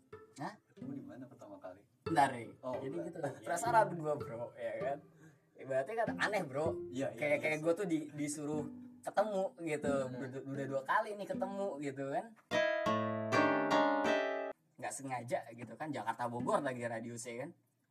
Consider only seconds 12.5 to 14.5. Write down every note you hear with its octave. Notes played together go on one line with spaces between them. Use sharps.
E4 D#5 F5
A2 A3
D#3 C#4 D4 G4 A4
G#3 C#4 D4 F5 A#5
G4 A4 D#5 E5